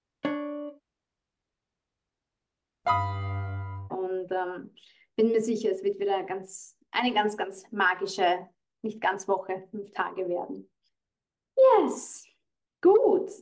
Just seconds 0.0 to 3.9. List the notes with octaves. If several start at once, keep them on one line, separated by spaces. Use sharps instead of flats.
D4 C#5
G2 F5 B5 D#6